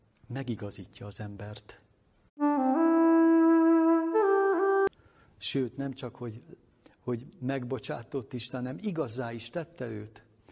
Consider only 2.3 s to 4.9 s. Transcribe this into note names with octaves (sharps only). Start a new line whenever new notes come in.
D4
C4
E4
A4
G4
E4
G4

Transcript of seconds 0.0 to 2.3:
megigazítja az embert.